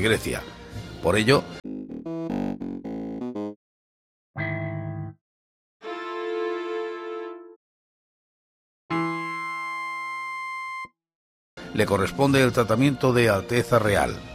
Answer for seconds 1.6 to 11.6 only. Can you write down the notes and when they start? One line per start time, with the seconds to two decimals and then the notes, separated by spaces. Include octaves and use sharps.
1.64 G#1
1.88 D#1
2.05 E3
2.29 G1
2.60 F#1
2.84 A1
3.20 B2
3.34 G#2
4.36 D2 G#2 D#3 E4 E5
5.85 E4 F4 A4
8.90 E3 C6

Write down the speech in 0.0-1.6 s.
Grecia. Por ello,